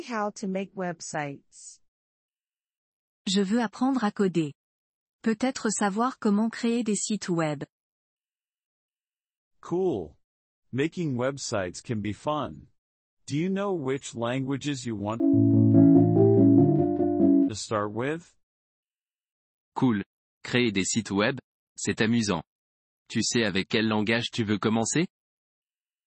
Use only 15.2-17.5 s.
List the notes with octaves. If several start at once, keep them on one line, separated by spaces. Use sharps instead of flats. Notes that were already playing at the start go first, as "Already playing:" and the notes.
Already playing: C#4 E4
A2
A2
E3 C#4 E4
A2 D4 F4
A2 E4 G4
G3 C#4 E4
D3 D4 F4
E4
G2 D4 F4
G2 D4 F4
G3 C#4 E4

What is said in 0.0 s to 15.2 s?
how to make websites. Je veux apprendre à coder. Peut-être savoir comment créer des sites web. Cool. Making websites can be fun. Do you know which languages you want